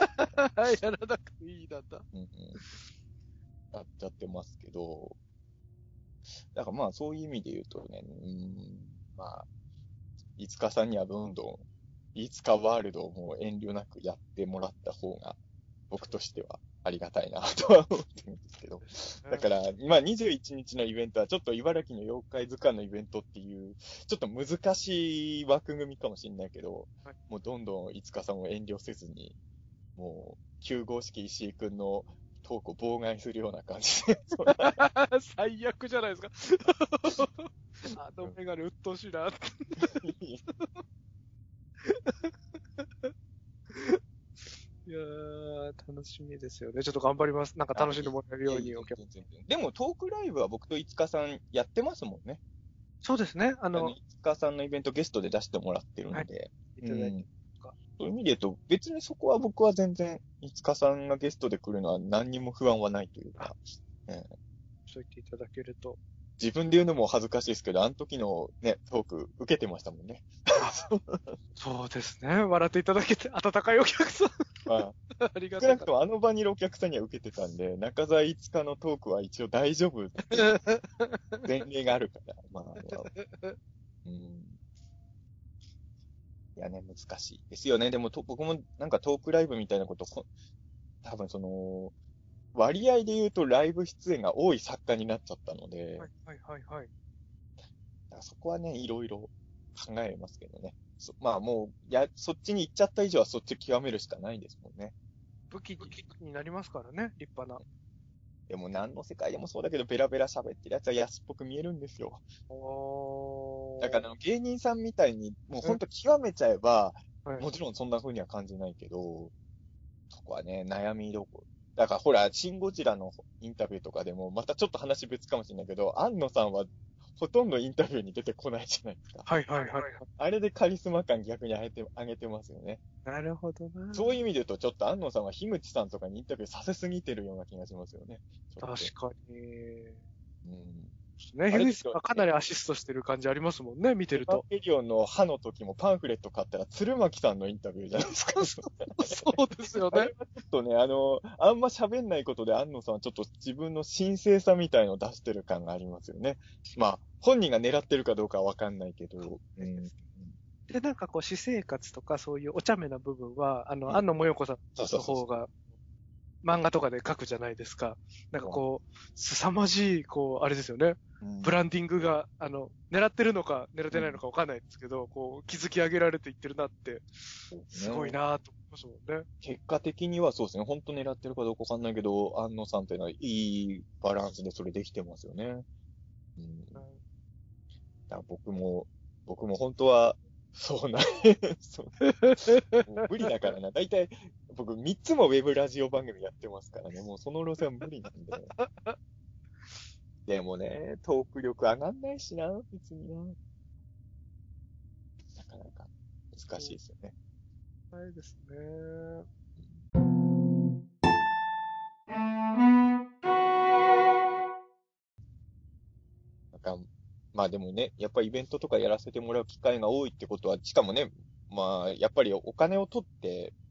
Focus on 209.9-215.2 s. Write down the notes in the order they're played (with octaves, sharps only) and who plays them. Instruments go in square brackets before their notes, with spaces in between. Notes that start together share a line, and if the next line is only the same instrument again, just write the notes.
[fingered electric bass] C3 F3 B3
[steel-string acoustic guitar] A5
[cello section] A3
B3
[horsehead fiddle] F#4 B4